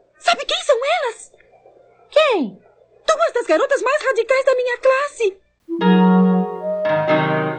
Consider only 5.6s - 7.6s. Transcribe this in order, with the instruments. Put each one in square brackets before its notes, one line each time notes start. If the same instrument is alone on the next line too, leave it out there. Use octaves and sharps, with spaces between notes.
[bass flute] E4
[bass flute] F#3 [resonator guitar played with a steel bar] G#4 A#4
[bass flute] D#5
[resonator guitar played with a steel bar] G#2 D#3
C3 D#3 F#3